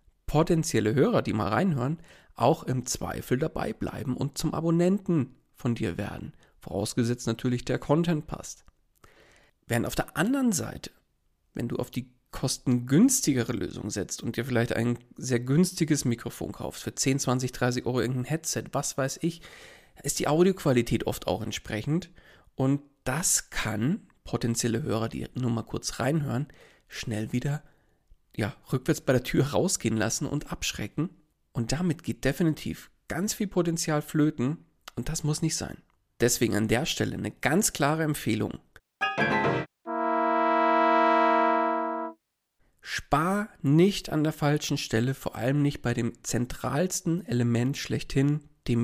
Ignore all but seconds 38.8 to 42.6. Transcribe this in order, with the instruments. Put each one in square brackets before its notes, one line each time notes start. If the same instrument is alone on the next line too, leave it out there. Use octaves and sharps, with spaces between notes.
[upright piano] G5 D#6 G#6 D#7 F7
G#1 C#2 A3 G6 G#6 D7
C#2 G#3 C4 A5 B6
B1 F2 C3 D#3
[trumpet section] A#3 E4